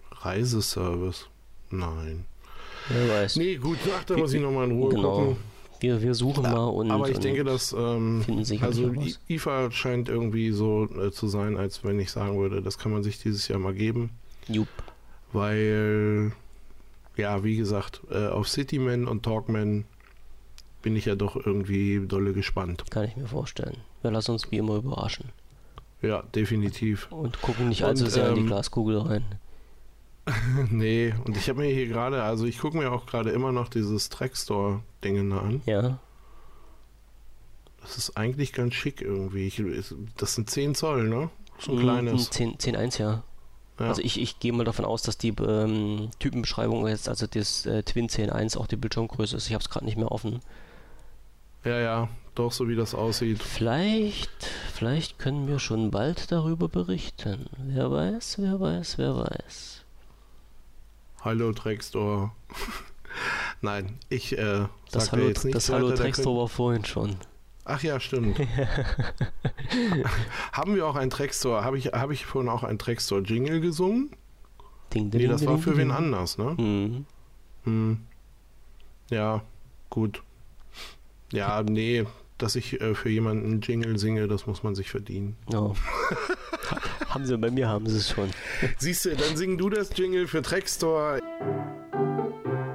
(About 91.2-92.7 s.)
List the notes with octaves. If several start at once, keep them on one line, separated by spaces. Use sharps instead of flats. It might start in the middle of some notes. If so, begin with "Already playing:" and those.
Already playing: E4
A1 G2 D3
G1 G2 D3 G4
A4
C2 C3 E3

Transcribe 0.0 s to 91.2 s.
Reiseservice. Nein. Wer weiß. Nee, gut, ach, da muss ich nochmal in Ruhe genau. gucken. Wir, wir suchen mal und. Aber ich und denke, dass. Ähm, also, IFA scheint irgendwie so äh, zu sein, als wenn ich sagen würde, das kann man sich dieses Jahr mal geben. Jupp. Weil, ja, wie gesagt, äh, auf Cityman und Talkman bin ich ja doch irgendwie dolle gespannt. Kann ich mir vorstellen. Wir lassen uns wie immer überraschen. Ja, definitiv. Und gucken nicht allzu sehr ähm, in die ähm, Glaskugel rein. nee, und ich habe mir hier gerade, also ich gucke mir auch gerade immer noch dieses Trackstore-Ding an. Ja. Das ist eigentlich ganz schick irgendwie. Ich, das sind 10 Zoll, ne? So ein mm, kleines. 10, 10 ja. ja. Also ich, ich gehe mal davon aus, dass die ähm, Typenbeschreibung jetzt, also das äh, Twin 10.1 auch die Bildschirmgröße ist. Ich habe es gerade nicht mehr offen. Ja, ja, doch so wie das aussieht. Vielleicht, vielleicht können wir schon bald darüber berichten. Wer weiß, wer weiß, wer weiß. Hallo Drextor. Nein, ich äh, das Hallo, jetzt nicht das Hallo Drextor war vorhin schon. Ach ja, stimmt. Haben wir auch einen Trackstore? Habe ich, hab ich vorhin auch einen Trackstore-Jingle gesungen? Ding, ding, nee, das ding, war für wen anders, ne? Mhm. Hm. Ja, gut. Ja, nee, dass ich äh, für jemanden einen Jingle singe, das muss man sich verdienen. Oh. haben sie, bei mir haben sie es schon. Siehst du, dann sing du das Jingle für Trackstore.